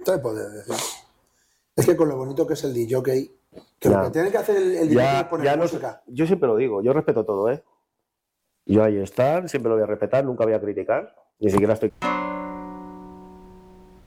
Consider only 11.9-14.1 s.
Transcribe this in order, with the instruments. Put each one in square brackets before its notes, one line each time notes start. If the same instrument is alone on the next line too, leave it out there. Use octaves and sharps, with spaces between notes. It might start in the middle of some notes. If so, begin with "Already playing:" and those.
[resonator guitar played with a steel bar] F#3 B3 D4 C5 C#5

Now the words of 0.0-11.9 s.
Te podría decir. Es que con lo bonito que es el DJ, que lo que tiene que hacer el, el DJ es poner ya no- música. yo siempre lo digo, yo respeto todo, ¿eh? Yo ahí estar, siempre lo voy a respetar, nunca voy a criticar, ni siquiera estoy